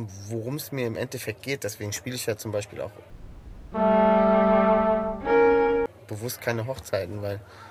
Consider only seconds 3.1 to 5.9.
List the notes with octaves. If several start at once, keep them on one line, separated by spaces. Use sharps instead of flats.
G3 A3
C#4 A#4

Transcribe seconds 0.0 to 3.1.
worum es mir im Endeffekt geht, deswegen spiele ich ja zum Beispiel auch